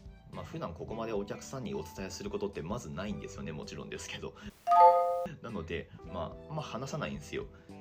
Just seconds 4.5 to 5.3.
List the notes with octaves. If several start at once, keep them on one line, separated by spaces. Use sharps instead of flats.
C5 F5 A5 D#6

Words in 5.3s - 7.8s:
なので、まあ、まあ話さないんですよ